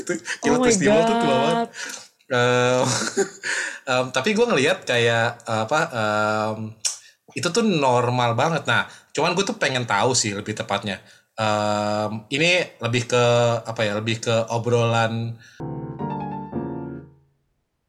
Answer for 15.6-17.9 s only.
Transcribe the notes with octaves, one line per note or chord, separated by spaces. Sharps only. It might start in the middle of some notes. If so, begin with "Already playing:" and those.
Already playing: D2 C3 E3 A3
D2 D3 G3 A#3 A#5
A5
G#5
A5
E2 C#3 F3 A#3